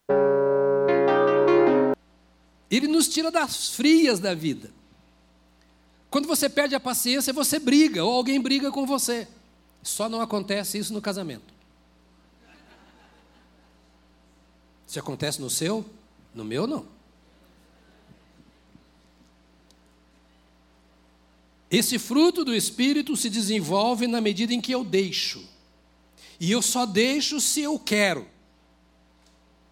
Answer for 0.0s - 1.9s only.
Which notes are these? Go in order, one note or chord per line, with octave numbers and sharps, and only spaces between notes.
C#3 G3
C#4 F4
D#4 G4
D#4 G4
C#4 F4
C4 D#4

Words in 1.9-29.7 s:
Ele nos tira das frias da vida. Quando você perde a paciência, você briga, ou alguém briga com você. Só não acontece isso no casamento. Se acontece no seu, no meu não. Esse fruto do Espírito se desenvolve na medida em que eu deixo. E eu só deixo se eu quero.